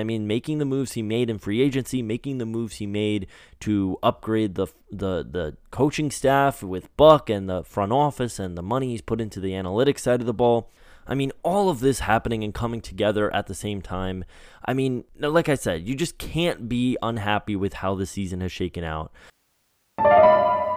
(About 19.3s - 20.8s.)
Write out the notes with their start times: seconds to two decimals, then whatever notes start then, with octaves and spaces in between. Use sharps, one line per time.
19.98 A5
20.05 D5
20.11 F5
20.17 D#5
20.23 B5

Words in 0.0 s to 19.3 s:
I mean, making the moves he made in free agency, making the moves he made to upgrade the the the coaching staff with Buck and the front office and the money he's put into the analytics side of the ball. I mean, all of this happening and coming together at the same time. I mean, like I said, you just can't be unhappy with how the season has shaken out.